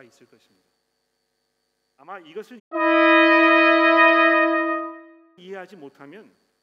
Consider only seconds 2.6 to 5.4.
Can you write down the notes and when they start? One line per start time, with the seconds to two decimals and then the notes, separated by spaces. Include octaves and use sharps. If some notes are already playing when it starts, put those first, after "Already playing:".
2.74 E4 D#5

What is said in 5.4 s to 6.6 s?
이해하지 못하면